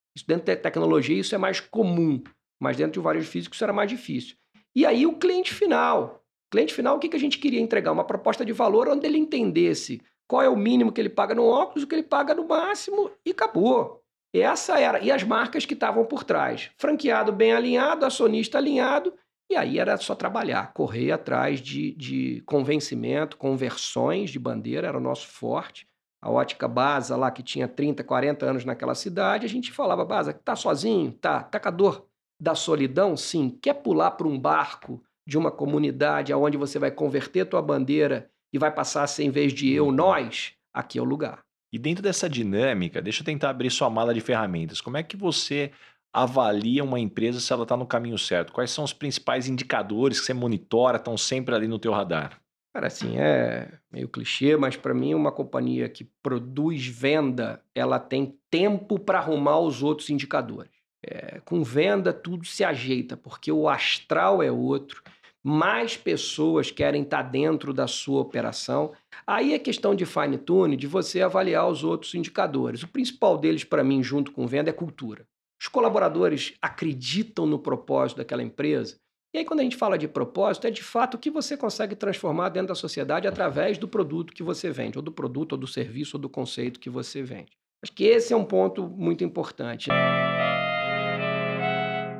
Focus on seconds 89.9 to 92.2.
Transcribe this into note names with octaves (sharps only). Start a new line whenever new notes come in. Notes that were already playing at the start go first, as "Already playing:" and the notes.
Already playing: C3 F3 A3 D5 E5
D#5 F5
C3 F3 G#3
D5 E5
E5 F#5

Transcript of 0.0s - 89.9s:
Isso dentro da tecnologia isso é mais comum, mas dentro do varejo físico isso era mais difícil. E aí o cliente final. Cliente final, o que, que a gente queria entregar? Uma proposta de valor onde ele entendesse qual é o mínimo que ele paga no óculos, o que ele paga no máximo e acabou. Essa era. E as marcas que estavam por trás. Franqueado bem alinhado, acionista alinhado, e aí era só trabalhar, correr atrás de, de convencimento, conversões de bandeira, era o nosso forte. A ótica Baza lá, que tinha 30, 40 anos naquela cidade, a gente falava, Baza, tá sozinho? Tá. Tá com a dor? Da solidão, sim, quer pular para um barco de uma comunidade aonde você vai converter tua bandeira e vai passar a ser, em vez de eu, nós, aqui é o lugar. E dentro dessa dinâmica, deixa eu tentar abrir sua mala de ferramentas. Como é que você avalia uma empresa se ela está no caminho certo? Quais são os principais indicadores que você monitora, estão sempre ali no teu radar? Cara, assim, é meio clichê, mas para mim uma companhia que produz venda, ela tem tempo para arrumar os outros indicadores. É, com venda tudo se ajeita, porque o astral é outro, mais pessoas querem estar tá dentro da sua operação. Aí é questão de fine tune, de você avaliar os outros indicadores. O principal deles, para mim, junto com venda, é cultura. Os colaboradores acreditam no propósito daquela empresa. E aí, quando a gente fala de propósito, é de fato o que você consegue transformar dentro da sociedade através do produto que você vende, ou do produto, ou do serviço, ou do conceito que você vende. Acho que esse é um ponto muito importante.